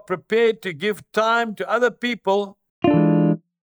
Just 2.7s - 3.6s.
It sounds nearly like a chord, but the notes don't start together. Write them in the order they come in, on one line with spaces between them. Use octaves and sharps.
F4 D4 A4 E3 G#3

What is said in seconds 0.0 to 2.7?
prepared to give time to other people,